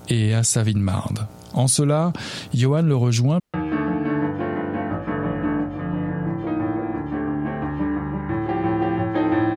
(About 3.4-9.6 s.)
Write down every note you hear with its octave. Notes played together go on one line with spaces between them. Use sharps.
D#2
D3 A3
D#2
D3 A3
G2
F3 A3 C4 F4
G2
F3 A3 C4 F4
A1
G2 D3 A3
A1
G2 D3 A3
G1
F2 D3
G1
F2 D3
A2
F3 A#3 D#4
A2
F3 A#3 D#4
D2
D3 A3 C4 G4
D2
D3 A3 C4 G4
D2
D3 G3
D2
D3 G3
A2
F3 C4 G4
A2
F3 C4 G4
A2
F3 C4 D#4 A4
A2